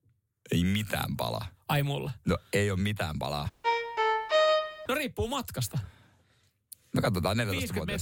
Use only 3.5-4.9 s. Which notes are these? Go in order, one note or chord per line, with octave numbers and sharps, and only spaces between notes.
A#4
A4
D#5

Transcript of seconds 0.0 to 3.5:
Ei mitään palaa. Ai mulla. No ei ole mitään palaa.